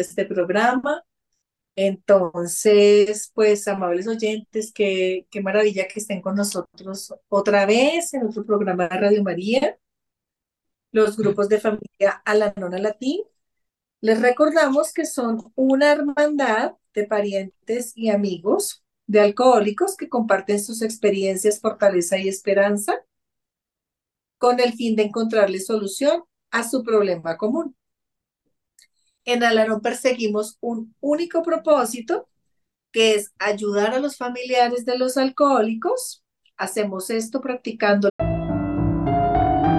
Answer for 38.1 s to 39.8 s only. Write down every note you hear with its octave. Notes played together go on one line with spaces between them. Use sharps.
A1 E5
G2
A1
C#3 F5
G1 F#5
E3 G5